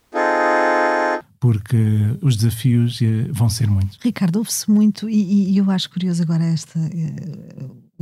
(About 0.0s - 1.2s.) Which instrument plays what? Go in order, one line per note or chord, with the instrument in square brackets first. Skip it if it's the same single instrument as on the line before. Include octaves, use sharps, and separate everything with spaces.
[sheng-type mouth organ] C4 D#4 F4 G#4 A4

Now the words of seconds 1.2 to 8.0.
porque os desafios uh, vão ser muitos. Ricardo, ouve-se muito, e, e, eu acho curioso agora esta, uh,